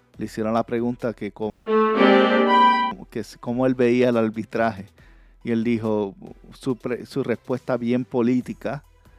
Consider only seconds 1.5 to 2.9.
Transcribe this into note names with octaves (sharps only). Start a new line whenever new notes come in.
A3
G#3 A#3 C4 D4 G4 D5
G5 B5